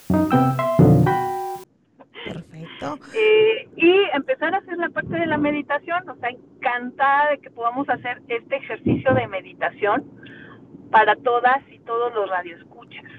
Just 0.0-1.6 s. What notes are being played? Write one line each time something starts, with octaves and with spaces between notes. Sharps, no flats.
F#2 D#4
C3 B3 G5 E6
E5 C6
F2 B2 D3 D#3 F3 F#3
F#4 G5 B5